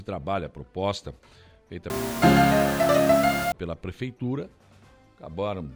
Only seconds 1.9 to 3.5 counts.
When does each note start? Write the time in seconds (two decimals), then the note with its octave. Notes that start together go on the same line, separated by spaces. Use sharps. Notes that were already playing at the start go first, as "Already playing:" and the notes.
Already playing: C2 A#2 G3
2.22 C#2 C#3 F3 G#3 F5
2.36 F5
2.52 D#5
2.80 E5
2.89 D5
2.95 D#5
3.09 E5
3.23 F5